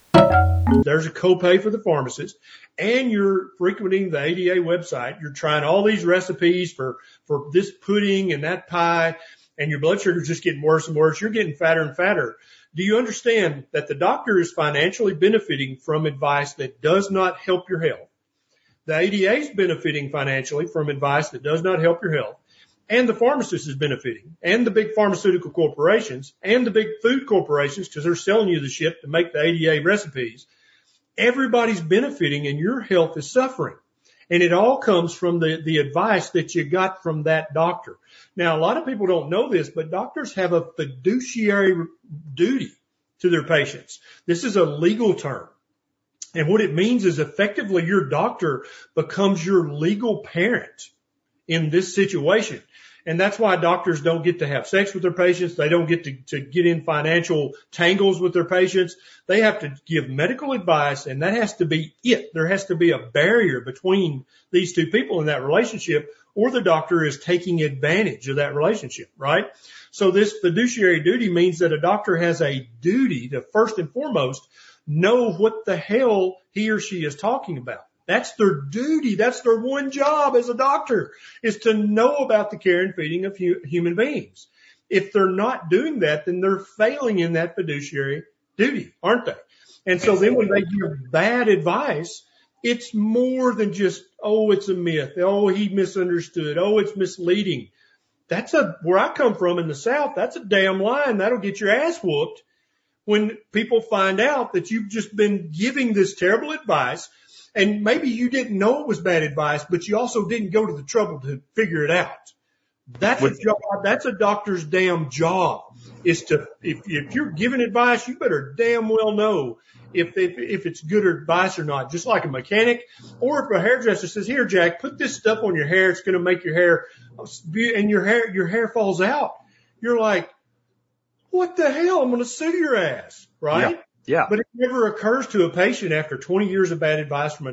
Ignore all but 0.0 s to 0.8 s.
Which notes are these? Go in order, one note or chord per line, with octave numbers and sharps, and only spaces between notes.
E4 C#5 D5 E5 A#5
F2 F#5 F6
A#3 C4 G#4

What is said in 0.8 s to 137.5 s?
There's a copay for the pharmacist and you're frequenting the ADA website. You're trying all these recipes for, for this pudding and that pie and your blood sugar is just getting worse and worse. You're getting fatter and fatter. Do you understand that the doctor is financially benefiting from advice that does not help your health? The ADA is benefiting financially from advice that does not help your health. And the pharmacist is benefiting and the big pharmaceutical corporations and the big food corporations because they're selling you the shit to make the ADA recipes. Everybody's benefiting and your health is suffering. And it all comes from the, the advice that you got from that doctor. Now, a lot of people don't know this, but doctors have a fiduciary duty to their patients. This is a legal term. And what it means is effectively your doctor becomes your legal parent in this situation. And that's why doctors don't get to have sex with their patients. They don't get to, to get in financial tangles with their patients. They have to give medical advice and that has to be it. There has to be a barrier between these two people in that relationship or the doctor is taking advantage of that relationship, right? So this fiduciary duty means that a doctor has a duty to first and foremost know what the hell he or she is talking about. That's their duty. That's their one job as a doctor is to know about the care and feeding of hu- human beings. If they're not doing that, then they're failing in that fiduciary duty, aren't they? And so then when they give bad advice, it's more than just, oh, it's a myth. Oh, he misunderstood. Oh, it's misleading. That's a, where I come from in the South, that's a damn line. That'll get your ass whooped when people find out that you've just been giving this terrible advice and maybe you didn't know it was bad advice, but you also didn't go to the trouble to figure it out. That's a job. That's a doctor's damn job is to, if, if you're giving advice, you better damn well know if, if, if it's good advice or not. Just like a mechanic or if a hairdresser says, here, Jack, put this stuff on your hair. It's going to make your hair and your hair, your hair falls out. You're like, what the hell? I'm going to sue your ass, right? Yeah. Yeah. But it never occurs to a patient after 20 years of bad advice from a